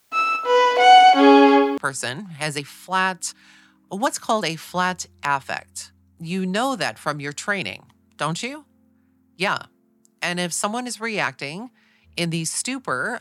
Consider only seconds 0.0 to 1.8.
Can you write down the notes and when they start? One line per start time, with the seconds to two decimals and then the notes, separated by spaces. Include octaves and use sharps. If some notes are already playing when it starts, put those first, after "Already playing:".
0.13 E6
0.46 B4
0.79 F#5
1.16 C#4 G#4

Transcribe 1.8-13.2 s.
person has a flat, what's called a flat affect. You know that from your training, don't you? Yeah. And if someone is reacting in the stupor